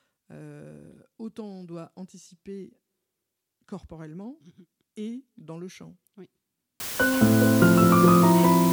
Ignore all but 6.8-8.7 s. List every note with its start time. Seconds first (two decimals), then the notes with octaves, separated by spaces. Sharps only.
7.00 C4 F#6
7.21 A2
7.41 C4
7.62 F3 F6
7.77 F3 E6
7.92 D6
8.03 F3 D#6
8.23 E4 A#5
8.43 C4 B5